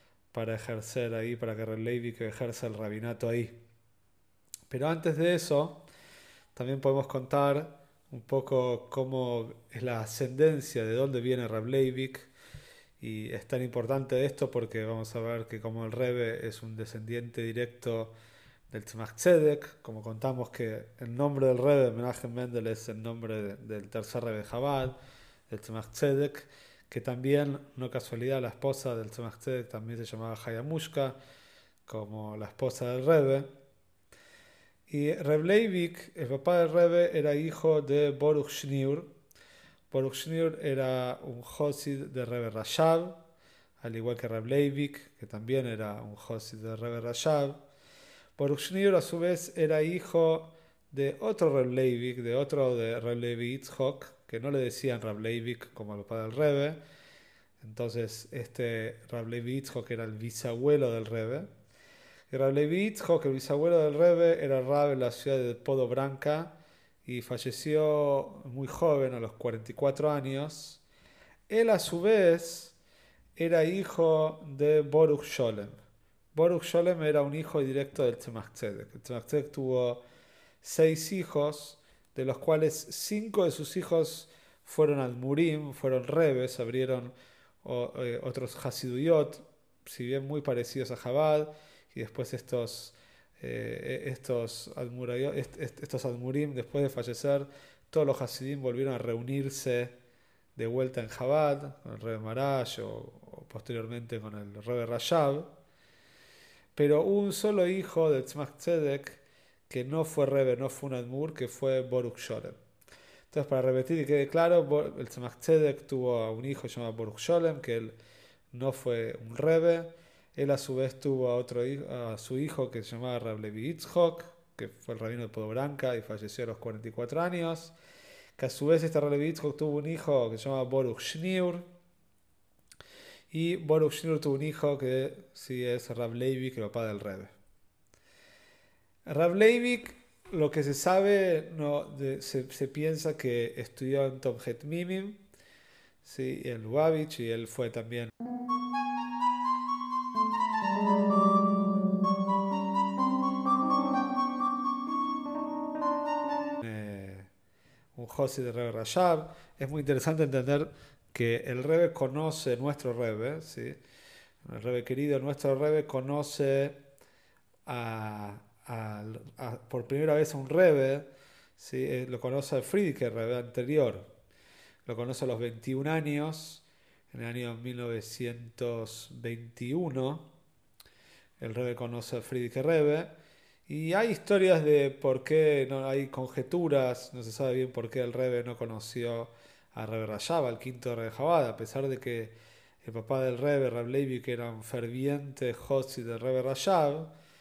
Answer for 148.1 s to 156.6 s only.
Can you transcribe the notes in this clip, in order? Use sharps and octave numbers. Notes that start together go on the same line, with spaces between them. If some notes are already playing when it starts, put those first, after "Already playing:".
A#3
B3
C#6
G#5
A#5
B5
C6
C#6
C6
A3 C6
A#5
B5
A5
G3 A#5
G#3
A#5
B5
G3
F#3 D6
F#3
F3
F#3
G3 C#6
B5
C#4 A#5
B5
C4 C6
C#6
C4 D6
D#4
D4 C#6
C#4
C4
B3 G5
C#6
D4
C#4 D6
C#6
D#4 C#6
D4
D#4
D#4
D4 C6
A#5
C#4
D4 A5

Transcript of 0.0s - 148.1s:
para ejercer ahí, para que que ejerza el rabinato ahí. Pero antes de eso, también podemos contar un poco cómo es la ascendencia, de dónde viene Rab y es tan importante esto porque vamos a ver que como el Rebe es un descendiente directo del Tzemach como contamos que el nombre del Rebe, Menachem Mendel, es el nombre del tercer Rebe Jabal, del Tzemach que también, no casualidad, la esposa del Tzemach también se llamaba Hayamushka, como la esposa del Rebe. Y Reb Leivik, el papá del Rebe, era hijo de Boruch Baruch era un Josid de Rebbe Rashab, al igual que Reb que también era un Josid de Rebbe Rashab. Baruch a su vez era hijo de otro Reb de otro de Levi que no le decían Reb Leivik como el padre del Rebbe. Entonces, este Reb era el bisabuelo del Rebbe. Y el bisabuelo del Rebbe, era Rab en la ciudad de Podobranca, y falleció muy joven, a los 44 años. Él a su vez era hijo de Boruch Sholem. Boruch Sholem era un hijo directo del Tzemach Tzedek. El tuvo seis hijos, de los cuales cinco de sus hijos fueron al Murim, fueron rebes, abrieron eh, otros Hasiduyot, si bien muy parecidos a Jabal, y después estos eh, estos, Admurim, después de fallecer, todos los Hasidim volvieron a reunirse de vuelta en Jabad, con el Rebe Marash o, posteriormente con el Rebe Rashab. Pero un solo hijo de Tzmach que no fue Rebe, no fue un Admur, que fue Boruk Sholem. Entonces, para repetir y quede claro, el Tzedek tuvo un hijo llamado Boruk Sholem, que él no fue un Rebe él a su vez tuvo a, otro, a su hijo que se llamaba Rab Levi que fue el rabino de Podobranca y falleció a los 44 años. Que a su vez este Rab Levi tuvo un hijo que se llamaba Boruch Shneur. Y Boruch Shneur tuvo un hijo que sí es Rab Levi, que es el papá del Rebbe. Rab Levi, lo que se sabe, no, se, piensa que estudió en Tomjet Mimim, sí, en Lubavitch, y él fue también...